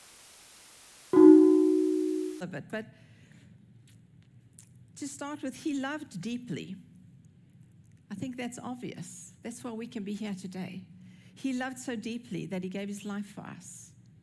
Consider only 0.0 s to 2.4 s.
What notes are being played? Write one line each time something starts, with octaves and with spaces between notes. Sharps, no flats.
D#4 F#4